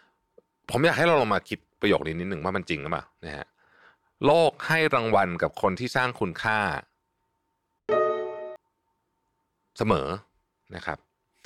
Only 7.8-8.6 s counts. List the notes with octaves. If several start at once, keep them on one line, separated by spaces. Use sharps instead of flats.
F#4 A4 D#5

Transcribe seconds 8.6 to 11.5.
เสมอนะครับ